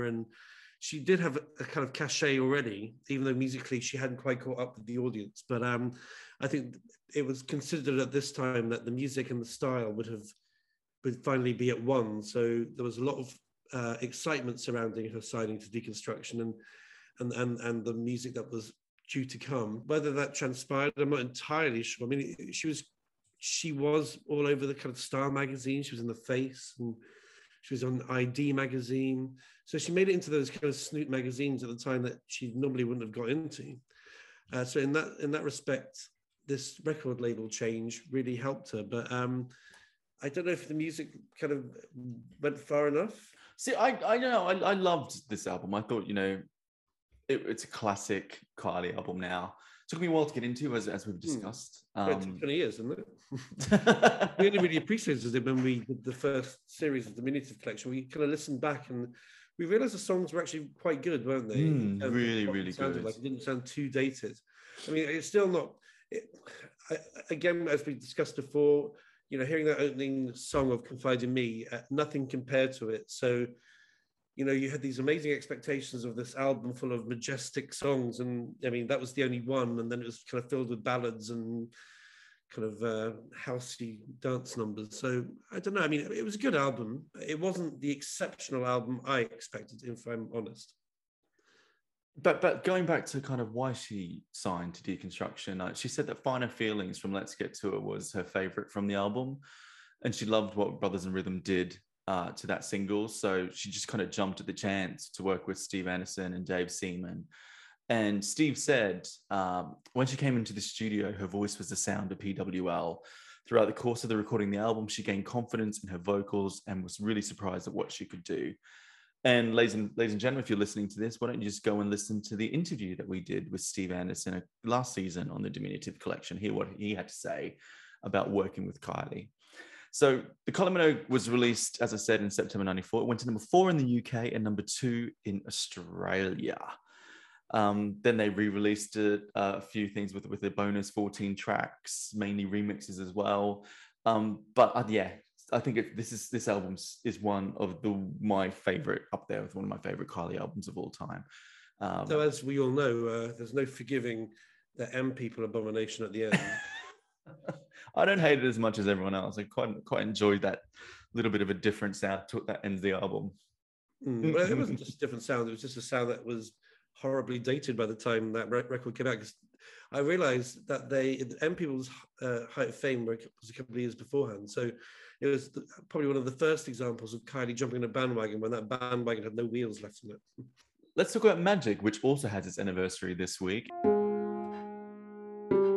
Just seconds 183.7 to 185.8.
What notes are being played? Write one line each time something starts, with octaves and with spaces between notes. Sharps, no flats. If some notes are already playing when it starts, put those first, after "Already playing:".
Already playing: F4
G#3
G3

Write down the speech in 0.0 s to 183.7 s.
And she did have a, kind of cachet already, even though musically she hadn't quite caught up with the audience. But um, I think it was considered at this time that the music and the style would have would finally be at one. So there was a lot of uh, excitement surrounding her signing to Deconstruction and and and and the music that was due to come. Whether that transpired, I'm not entirely sure. I mean, she was she was all over the kind of Star magazine. She was in the Face and she was on ID magazine. So she made it into those kind of snoot magazines at the time that she normally wouldn't have got into. Uh, so in that in that respect, this record label change really helped her. But um, I don't know if the music kind of went far enough. See, I I know. I, I loved this album. I thought you know, it, it's a classic Kylie album now took me a while to get into, as, as we've hmm. discussed. Um, 20 years, isn't it? we only really appreciated it when we did the first series of the Diminutive Collection. We kind of listened back and we realized the songs were actually quite good, weren't they? Mm, really, really good. Like it didn't sound too dated. I mean, it's still not. It, I, again, as we discussed before, you know, hearing that opening song of "Confide in Me," uh, nothing compared to it. So you know, you had these amazing expectations of this album full of majestic songs, and I mean, that was the only one, and then it was kind of filled with ballads and kind of uh, housey dance numbers. So I don't know. I mean, it was a good album. It wasn't the exceptional album I expected, if I'm honest. But but going back to kind of why she signed to Deconstruction, uh, she said that Finer Feelings from Let's Get to It was her favorite from the album, and she loved what Brothers in Rhythm did uh, to that single. So she just kind of jumped at the chance to work with Steve Anderson and Dave Seaman. And Steve said um, when she came into the studio, her voice was the sound of PWL. Throughout the course of the recording the album, she gained confidence in her vocals and was really surprised at what she could do. And ladies and ladies and gentlemen, if you're listening to this, why don't you just go and listen to the interview that we did with Steve Anderson uh, last season on the Diminutive Collection? Hear what he had to say about working with Kylie. So the Minogue was released, as I said, in September '94. It went to number four in the UK and number two in Australia. Um, then they re-released it, uh, a few things with with the bonus 14 tracks, mainly remixes as well. Um, but uh, yeah, I think it, this is this album is one of the my favorite up there with one of my favorite Kylie albums of all time. Um, so as we all know, uh, there's no forgiving the M people abomination at the end. I don't hate it as much as everyone else. I quite quite enjoyed that little bit of a different sound to that ends the album. Mm, well, it wasn't just a different sound; it was just a sound that was horribly dated by the time that record came out. Because I realized that they M People's uh, height of fame was a couple of years beforehand, so it was the, probably one of the first examples of Kylie jumping in a bandwagon when that bandwagon had no wheels left in it. Let's talk about Magic, which also has its anniversary this week.